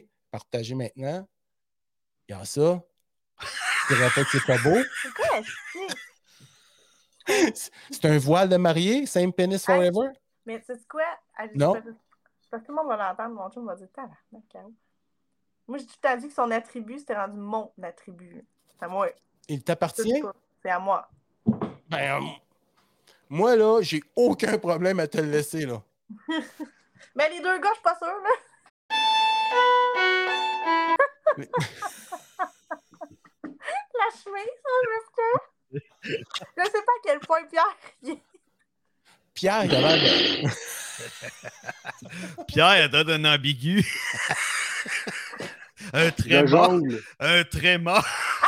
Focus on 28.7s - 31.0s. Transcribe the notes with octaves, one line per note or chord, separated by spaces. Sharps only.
A5
B4
F#4
A5
E4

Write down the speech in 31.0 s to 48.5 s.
Mais- La chemise, ça, je Je sais pas à quel point Pierre. il Pierre, il a l'air de... Pierre, il donne un ambigu. un très mort. Un très mort.